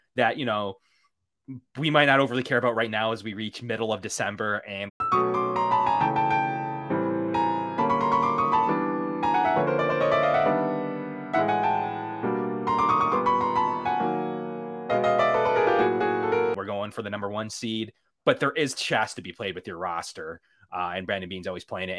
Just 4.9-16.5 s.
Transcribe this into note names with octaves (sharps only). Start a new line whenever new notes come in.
E6
B2 F#3 A3 C#4 C#6 D#6
C6 D6
A#5 C6
A5 B5
G#5 A#5
C#3 E3 A3 G5 A5
G5 A5
G5 A5
A2 E3 G3 C4
G#5 A#5
D3 G3 A#3 C#4 A5 B5
B5 C#6
A#5 C6
B5 C#6
C6 D6
C#6 D#6
A5 B5
E3 G3 B3 D4
G#5 A#5
F#5 G#5
E5 F#5
D3 F3 A#3 C#4 B4 C#5
A#4 C5
C5 D5
C5 D5
C#5 D#5
D5 E5
D#5 F5
E5 F#5
D#3 G3 B3 D4
A2 E3 G#3 E5 F#5
F#5 G#5
G5 A5
B2 G3 A#3 D4
A#5 C6
C6 D6
C#6 D#6
C#6 D#6
A#2 G3 B3 C6 D6
B5 C#6
A#5 C6
A5 B5
F#5 G#5
D#3 F#3 A#3
B2 G#3 B3 D#5 F5
D#5 F5
D5 E5
A4 B4
A4 B4
G#4 A#4
F4 G4
A2 F#3 A#3 F#4 G#4
F#4 G#4
A4
A#4